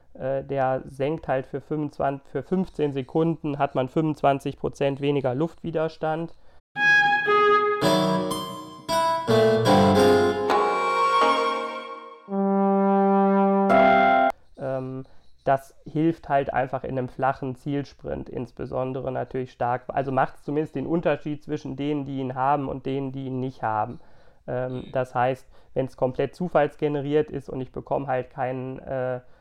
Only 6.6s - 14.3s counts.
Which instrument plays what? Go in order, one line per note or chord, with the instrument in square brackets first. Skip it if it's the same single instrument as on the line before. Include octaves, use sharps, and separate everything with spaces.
[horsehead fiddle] G#5
G#4
[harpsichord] D#3 F#3 E4 D5
C6
E4 F#5
A#2 A3
G2 D3 F3 G3 E4
G#3 C4 F4
[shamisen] F#3 G#3 [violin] A#4 C5 [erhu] C#6
[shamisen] A#3 C#4 D#4
[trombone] G3
[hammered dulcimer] C4 E5 F5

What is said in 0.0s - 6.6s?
äh, der senkt halt für, 25, für 15 Sekunden, hat man 25% weniger Luftwiderstand.